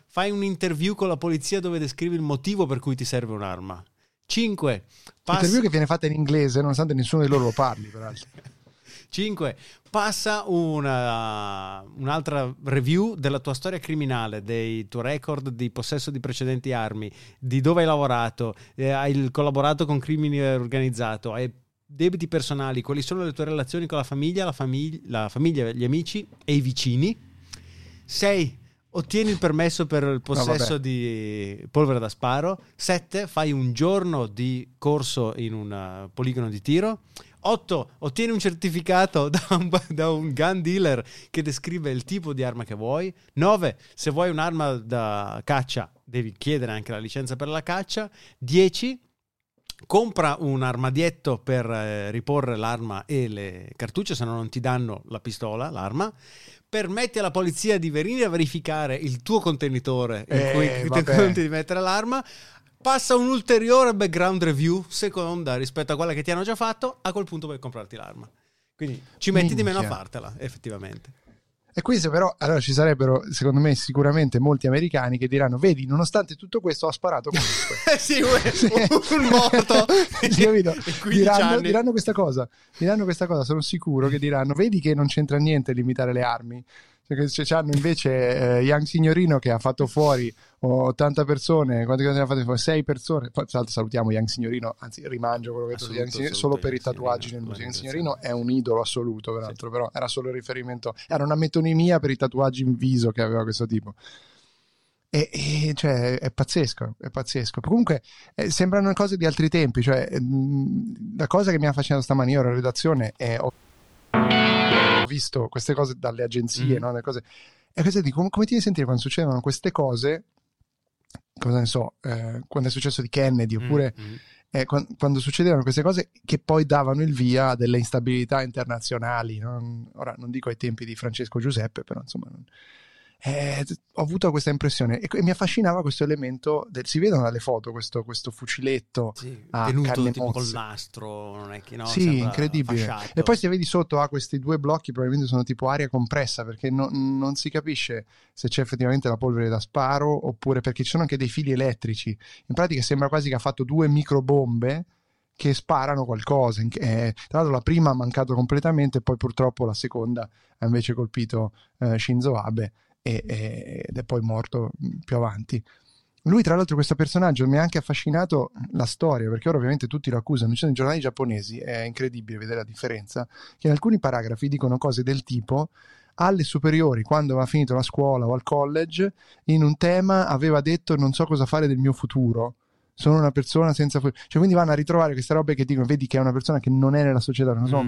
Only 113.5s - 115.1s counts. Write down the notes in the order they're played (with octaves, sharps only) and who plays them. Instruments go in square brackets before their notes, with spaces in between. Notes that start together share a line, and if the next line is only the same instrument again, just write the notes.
[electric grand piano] G2 B2 D3 [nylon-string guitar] A3
[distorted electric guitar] F#3 F#5
[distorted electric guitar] G2 [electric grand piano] A#2 F4 [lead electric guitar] A#4 C5